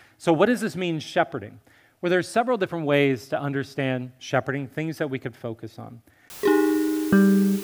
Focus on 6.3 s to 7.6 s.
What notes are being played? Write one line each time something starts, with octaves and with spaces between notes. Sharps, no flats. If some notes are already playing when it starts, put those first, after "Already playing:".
D#4 G4 G#4
G3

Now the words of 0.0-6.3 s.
So, what does this mean, shepherding? Well, there's several different ways to understand shepherding, things that we could focus on.